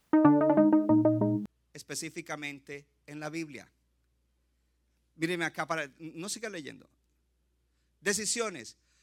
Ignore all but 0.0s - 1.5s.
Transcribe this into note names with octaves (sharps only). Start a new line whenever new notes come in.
D#4
D3 D4
D#4
D4
G#3 D#4
D#4
A#2 D#4
D#4
G#3 D#4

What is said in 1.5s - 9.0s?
específicamente en la Biblia. Míreme acá para. No siga leyendo. Decisiones.